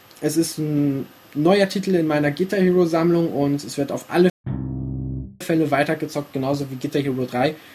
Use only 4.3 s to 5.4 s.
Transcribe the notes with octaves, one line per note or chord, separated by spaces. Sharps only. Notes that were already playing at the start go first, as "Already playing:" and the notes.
C2 G#2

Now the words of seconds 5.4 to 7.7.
Fälle weitergezockt, genauso wie Guitar Hero 3,